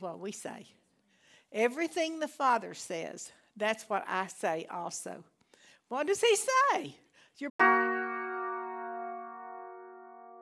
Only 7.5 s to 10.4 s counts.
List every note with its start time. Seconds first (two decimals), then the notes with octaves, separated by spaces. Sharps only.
7.59 A#3 F#4